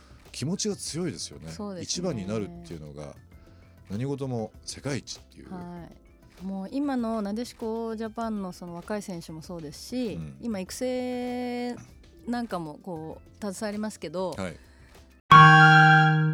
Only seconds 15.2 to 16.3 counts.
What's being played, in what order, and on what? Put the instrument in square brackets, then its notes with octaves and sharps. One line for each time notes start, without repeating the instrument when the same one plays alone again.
[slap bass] D#3 [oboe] G5 [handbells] C#6 [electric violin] F6 G#6